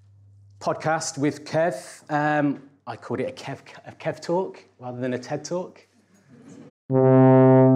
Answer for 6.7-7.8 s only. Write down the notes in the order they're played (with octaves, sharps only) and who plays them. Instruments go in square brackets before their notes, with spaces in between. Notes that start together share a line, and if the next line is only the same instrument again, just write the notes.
[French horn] C3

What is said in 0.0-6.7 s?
podcast with Kev, um, I called it a Kev, a Kev talk rather than a TED talk.